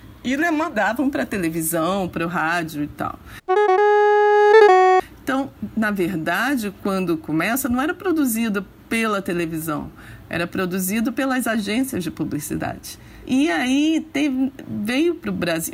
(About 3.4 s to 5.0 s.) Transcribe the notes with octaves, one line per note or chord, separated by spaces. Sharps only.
F#4
G#4
F#4
G#4
A4
G#4
F#4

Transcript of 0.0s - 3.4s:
e né, mandavam para a televisão, para o rádio e tal.